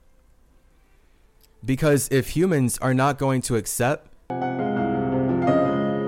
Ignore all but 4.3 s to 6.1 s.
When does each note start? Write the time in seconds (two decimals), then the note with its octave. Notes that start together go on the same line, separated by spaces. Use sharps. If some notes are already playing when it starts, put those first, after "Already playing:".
Already playing: C3 F3 F#5 G#5
4.41 C3 F#5
4.59 G#3 F5
4.76 C2 F5
4.94 C3
5.12 C3
5.29 F3
5.42 F5
5.47 C#3 D#5
5.65 G#3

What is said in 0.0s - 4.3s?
Because if humans are not going to accept